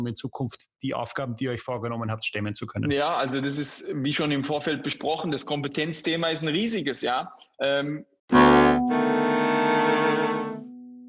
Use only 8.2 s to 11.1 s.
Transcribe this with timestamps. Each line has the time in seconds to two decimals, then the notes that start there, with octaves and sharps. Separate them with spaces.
8.32 D2 B3
8.89 D3 D#3 A3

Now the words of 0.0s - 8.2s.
um in Zukunft die Aufgaben, die ihr euch vorgenommen habt, stemmen zu können? Ja, also das ist, wie schon im Vorfeld besprochen, das Kompetenzthema ist ein riesiges, ja. Ähm,